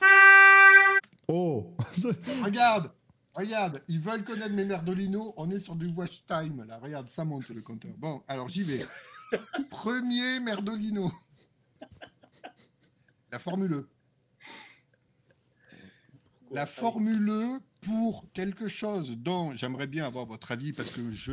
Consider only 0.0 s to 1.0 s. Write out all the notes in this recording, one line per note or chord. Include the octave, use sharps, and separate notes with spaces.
G4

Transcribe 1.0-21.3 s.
Oh, regarde, regarde, ils veulent connaître mes merdolinos, on est sur du watch time, là, regarde, ça monte le compteur. Bon, alors j'y vais. Premier merdolino. La Formule E. La Formule E pour quelque chose dont j'aimerais bien avoir votre avis parce que je